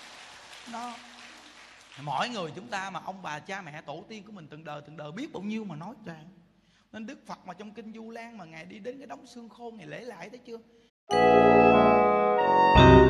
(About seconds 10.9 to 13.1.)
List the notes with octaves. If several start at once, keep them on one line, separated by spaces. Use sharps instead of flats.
A#1 G#4 B4 E5 F#5
G#3
F#1 C#5 A#5
C2 F#2 C3 C4 F#4 G4 D#5